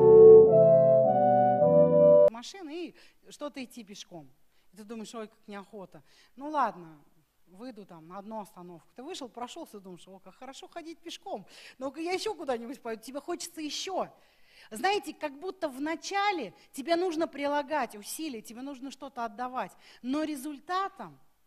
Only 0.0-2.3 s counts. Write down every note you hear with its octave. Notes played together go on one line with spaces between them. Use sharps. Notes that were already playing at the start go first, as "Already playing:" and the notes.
Already playing: E2 C3 G3 C4 F#4 A4
C3 E3 A3 C4 C5 E5
B2 G3 C4 D5 F#5
F#2 E3 B3 B4 D5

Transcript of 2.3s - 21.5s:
машины и что-то идти пешком. И ты думаешь, ой, как неохота. Ну ладно, выйду там на одну остановку. Ты вышел, прошелся, думаешь, о, как хорошо ходить пешком. Ну-ка я еще куда-нибудь пойду, тебе хочется еще. Знаете, как будто в начале тебе нужно прилагать усилия, тебе нужно что-то отдавать, но результатом